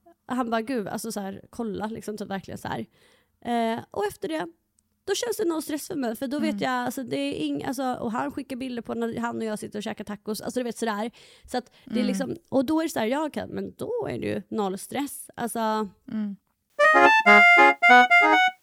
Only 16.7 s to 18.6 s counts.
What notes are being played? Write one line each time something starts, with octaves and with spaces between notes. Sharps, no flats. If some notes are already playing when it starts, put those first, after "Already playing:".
D5
D#5
C#4 F4 G#4
A5
G#3 F5
C#4 F4 G#4
F5
B3 F#5
F5
D#4 G#4
F#5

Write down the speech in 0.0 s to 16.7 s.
han bara, gud, alltså så här, kolla liksom, typ verkligen så här. Eh, och efter det, då känns det någon stress för mig. För då vet jag, alltså, det är ing, alltså, och han skickar bilder på när han och jag sitter och käkar tacos. Alltså du vet sådär. Så att det är liksom, och då är det såhär, ja okej, men då är det ju noll stress. Alltså,